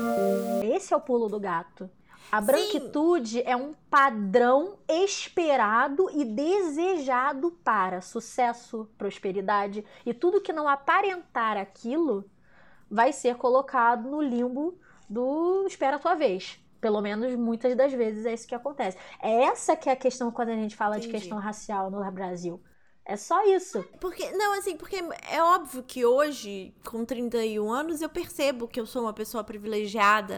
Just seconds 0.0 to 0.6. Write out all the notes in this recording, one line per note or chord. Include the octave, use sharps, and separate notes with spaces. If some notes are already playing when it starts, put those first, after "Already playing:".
Already playing: A#3 D5 F5
G3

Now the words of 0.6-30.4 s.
Esse é o pulo do gato. A branquitude Sim. é um padrão esperado e desejado para sucesso, prosperidade e tudo que não aparentar aquilo vai ser colocado no limbo do espera a tua vez. Pelo menos muitas das vezes é isso que acontece. É essa que é a questão quando a gente fala Entendi. de questão racial no Brasil. É só isso. Porque, não, assim, porque é óbvio que hoje, com 31 anos, eu percebo que eu sou uma pessoa privilegiada,